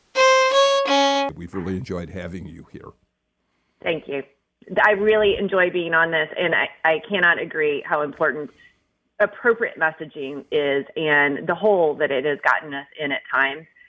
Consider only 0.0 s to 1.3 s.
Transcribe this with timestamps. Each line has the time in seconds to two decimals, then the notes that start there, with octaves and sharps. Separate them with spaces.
0.16 C5
0.53 C#5
0.88 C#4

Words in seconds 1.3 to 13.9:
We've really enjoyed having you here. Thank you. I really enjoy being on this, and I, I cannot agree how important appropriate messaging is and the hole that it has gotten us in at times.